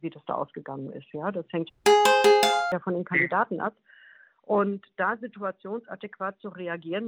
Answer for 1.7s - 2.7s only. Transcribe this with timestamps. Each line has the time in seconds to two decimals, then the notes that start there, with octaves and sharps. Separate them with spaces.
1.86 G#4
2.05 C5
2.24 G#4
2.43 F5